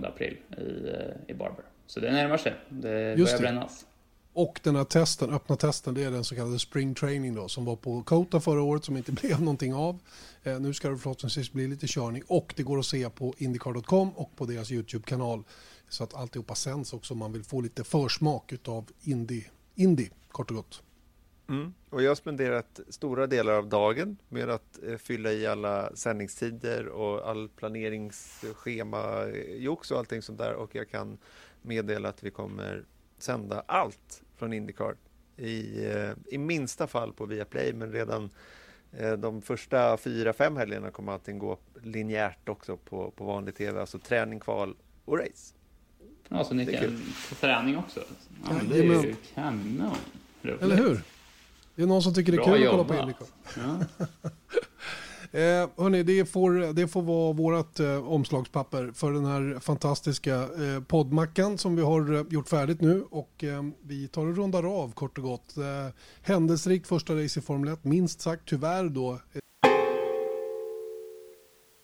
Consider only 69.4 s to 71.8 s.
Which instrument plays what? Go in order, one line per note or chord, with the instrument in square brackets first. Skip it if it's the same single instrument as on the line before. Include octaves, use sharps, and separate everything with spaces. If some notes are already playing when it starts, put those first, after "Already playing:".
[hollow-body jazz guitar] F#4 G#4 A4 C5 G5 G#5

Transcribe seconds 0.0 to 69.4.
april i, eh, i Barber. Så det närmar sig. Det Just börjar det. brännas. Och den här testen, öppna testen, det är den så kallade spring training då som var på Kota förra året som inte blev någonting av. Eh, nu ska det förhoppningsvis bli lite körning och det går att se på Indycar.com och på deras YouTube-kanal. Så att alltihopa sänds också om man vill få lite försmak av Indy, Indy kort och gott. Mm. Och jag har spenderat stora delar av dagen med att eh, fylla i alla sändningstider och all planeringsschema, eh, jox och allting sånt där. Och jag kan meddela att vi kommer sända allt från Indycar. I, eh, i minsta fall på Viaplay, men redan eh, de första fyra, fem helgerna kommer allting gå linjärt också på, på vanlig tv. Alltså träning, kval och race. Ja, så ni kan få träning också? Ja, det är ju kanon. Eller hur? Det är någon som tycker det är Bra kul att kolla på jobbat. Indycar. Ja. Eh, hörni, det får, det får vara vårt eh, omslagspapper för den här fantastiska eh, poddmackan som vi har eh, gjort färdigt nu. Och eh, vi tar och rundar av kort och gott. Eh, händelserikt första race i Formel 1, minst sagt. Tyvärr då är